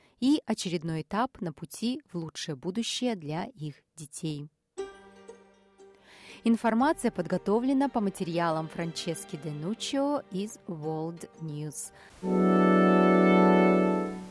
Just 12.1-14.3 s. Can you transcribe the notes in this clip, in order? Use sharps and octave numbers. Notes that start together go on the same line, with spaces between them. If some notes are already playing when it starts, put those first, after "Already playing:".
F#3 G#3 B3 D4 E4 A4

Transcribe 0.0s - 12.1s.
и очередной этап на пути в лучшее будущее для их детей. Информация подготовлена по материалам Франчески Денучио из World News.